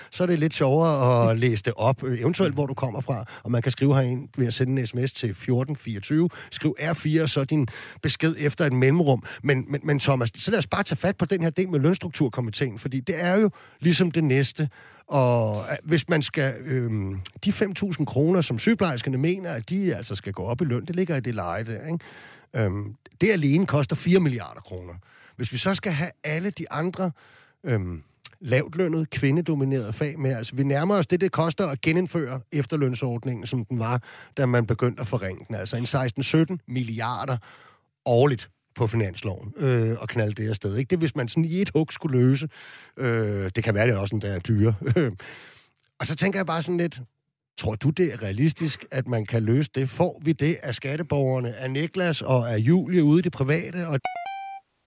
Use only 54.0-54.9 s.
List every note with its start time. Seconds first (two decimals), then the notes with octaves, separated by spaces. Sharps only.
54.05 F#5
54.16 F5
54.26 G5